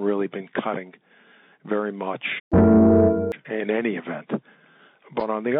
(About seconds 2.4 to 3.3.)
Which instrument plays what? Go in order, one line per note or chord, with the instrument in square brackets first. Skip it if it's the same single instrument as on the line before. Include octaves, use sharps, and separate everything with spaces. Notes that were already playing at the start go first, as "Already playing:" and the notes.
[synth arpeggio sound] F#2 G3 A3 [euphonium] E4 [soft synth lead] A#4